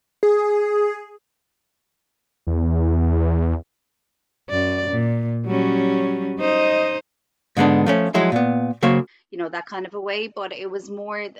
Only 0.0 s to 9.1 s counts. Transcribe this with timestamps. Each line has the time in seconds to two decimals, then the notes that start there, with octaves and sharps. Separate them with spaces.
0.23 G#4
2.47 E2
4.50 F#2 D5
4.91 A#2
5.46 F#3 G3 C#4
6.40 D#4 C5 D#5
7.57 G#2 D3 G#3 B3 D4
7.86 F3 A3 C#4
8.14 F3 F#3 G#3 E4
8.32 A#2 B3
8.83 C#3 F#3 A#3 C5 C#5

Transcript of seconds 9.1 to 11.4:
you know, that kind of a way. But it was more.